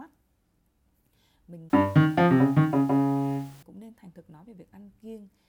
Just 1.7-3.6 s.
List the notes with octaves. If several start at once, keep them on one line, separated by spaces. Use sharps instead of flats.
G2
D#3
F3
C3
C#3
D#3
C#3
C#3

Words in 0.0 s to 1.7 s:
mắt. Mình